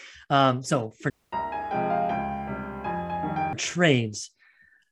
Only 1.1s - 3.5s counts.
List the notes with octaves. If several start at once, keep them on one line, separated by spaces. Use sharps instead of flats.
C2 A#5
G#5
C3 F3 G#3 G5
F5
C#2 G5
C3 G3
F2 G#5
G#5
D#3 G3
G5